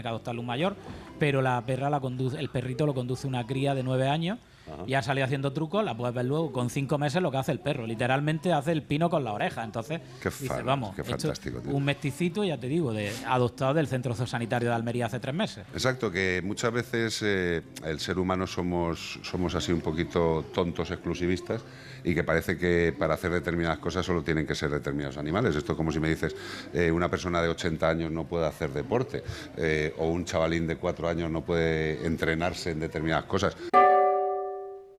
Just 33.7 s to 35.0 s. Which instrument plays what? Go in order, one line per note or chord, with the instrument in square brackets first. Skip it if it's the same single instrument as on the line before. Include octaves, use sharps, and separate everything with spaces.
[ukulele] G4 C#5 D5 F#5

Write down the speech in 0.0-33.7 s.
que adoptarlo un mayor, pero la perra la conduce, el perrito lo conduce una cría de nueve años Ajá. y ha salido haciendo trucos, la puedes ver luego con cinco meses lo que hace el perro, literalmente hace el pino con la oreja, entonces Qué fan- vamos, qué fantástico, tío. un mesticito, ya te digo, de, adoptado del centro zoosanitario de Almería hace tres meses. Exacto, que muchas veces eh, el ser humano somos, somos así un poquito tontos exclusivistas y que parece que para hacer determinadas cosas solo tienen que ser determinados animales. Esto es como si me dices, eh, una persona de 80 años no puede hacer deporte eh, o un chavalín de 4 años no puede entrenarse en determinadas cosas